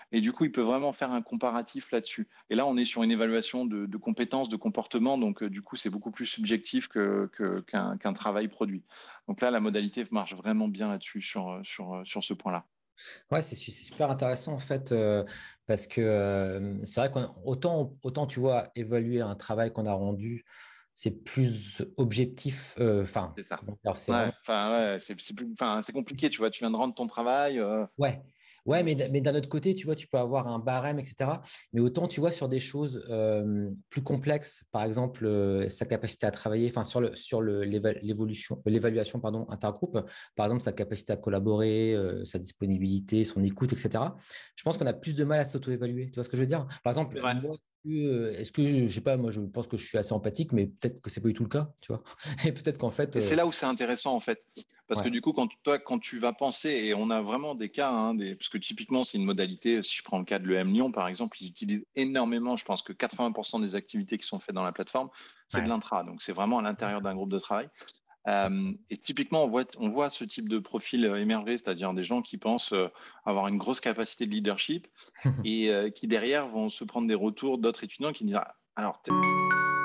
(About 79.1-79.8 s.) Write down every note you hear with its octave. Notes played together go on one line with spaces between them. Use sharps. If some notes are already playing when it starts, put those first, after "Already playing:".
Already playing: D3 F#3 C#6
C#7
F#6